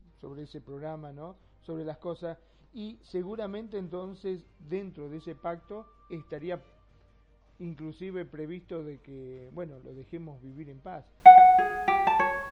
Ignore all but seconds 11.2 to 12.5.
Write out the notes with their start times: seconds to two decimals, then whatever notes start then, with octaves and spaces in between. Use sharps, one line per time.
11.26 F#5
11.38 F#5
11.58 G#4
11.88 G4
12.07 A5
12.19 C#5